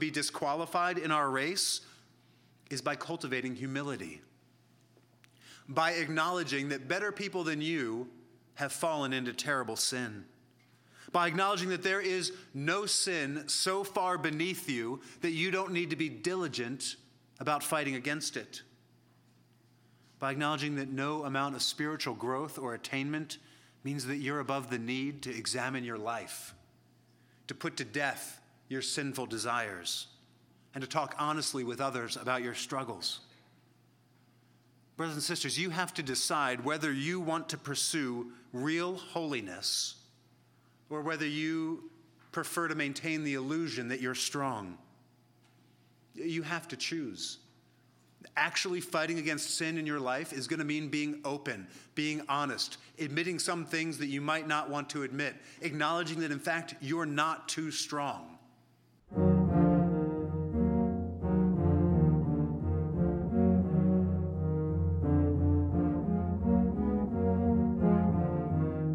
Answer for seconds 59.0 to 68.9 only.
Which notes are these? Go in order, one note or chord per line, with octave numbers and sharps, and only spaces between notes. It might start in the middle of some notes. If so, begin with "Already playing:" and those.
F2 D#3 F#3
D#2 D3 F3
D#2 D#3
F2
D#2 F#3 A#3
F2
D#2 D#3 F#3
F2 D3 F3
D#2 D#3
D#2 D3
F2 D#3
D2 D3 F3
F2 F#3 A#3
F2 D#3 F#3
F2
F2 D#3
F2
F2 D3
F2 D3
D#2 D3 F3
F2 F3 G#3
D2 F#3 A#3
D2 G#3 B3
F2 F#3 A#3
D#2
F2 F3 G#3
D#2 D3 F3
F2 D#3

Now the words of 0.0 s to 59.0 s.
be disqualified in our race, is by cultivating humility. By acknowledging that better people than you have fallen into terrible sin. By acknowledging that there is no sin so far beneath you that you don't need to be diligent about fighting against it by acknowledging that no amount of spiritual growth or attainment means that you're above the need to examine your life, to put to death your sinful desires, and to talk honestly with others about your struggles. Brothers and sisters, you have to decide whether you want to pursue real holiness or whether you prefer to maintain the illusion that you're strong. You have to choose. Actually, fighting against sin in your life is going to mean being open, being honest, admitting some things that you might not want to admit, acknowledging that in fact you're not too strong.